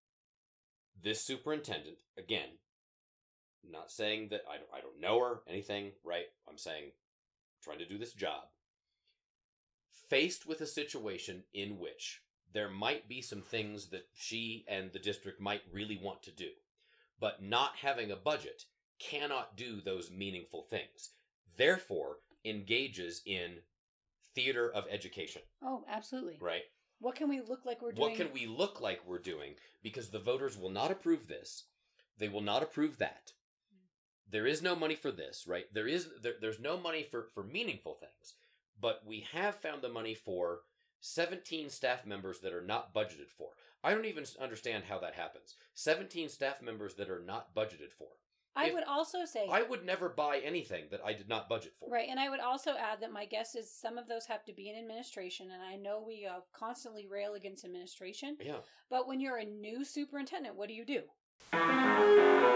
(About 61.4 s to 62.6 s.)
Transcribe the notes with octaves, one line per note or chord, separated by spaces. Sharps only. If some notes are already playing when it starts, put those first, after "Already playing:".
E3
C4
G#2
G#4
C#3 F#4
F#4 B4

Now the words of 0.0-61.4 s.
this superintendent again. Not saying that I don't, I don't know her anything, right? I'm saying trying to do this job. faced with a situation in which there might be some things that she and the district might really want to do, but not having a budget cannot do those meaningful things. Therefore, engages in theater of education, Oh, absolutely. right? What can we look like we're doing? What can we look like we're doing? Because the voters will not approve this. They will not approve that. There is no money for this, right? There is there, there's no money for for meaningful things. But we have found the money for 17 staff members that are not budgeted for. I don't even understand how that happens. 17 staff members that are not budgeted for. I if- would also say I would never buy anything that I did not budget for. Right, and I would also add that my guess is some of those have to be in administration, and I know we uh, constantly rail against administration, Yeah. but when you're a new superintendent, what do you do?